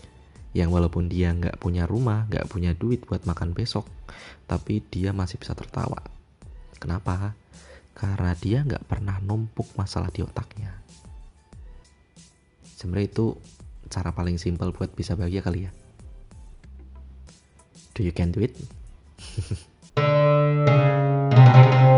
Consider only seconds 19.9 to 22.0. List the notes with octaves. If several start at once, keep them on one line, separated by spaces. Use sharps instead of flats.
D3
C#3
B2
C3
B2
C3
C#3
C3